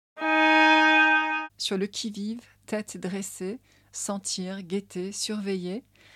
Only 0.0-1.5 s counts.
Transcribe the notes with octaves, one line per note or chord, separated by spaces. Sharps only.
D#4 G#5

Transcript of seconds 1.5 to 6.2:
sur le qui-vive, tête dressée, sentir, guetter, surveiller,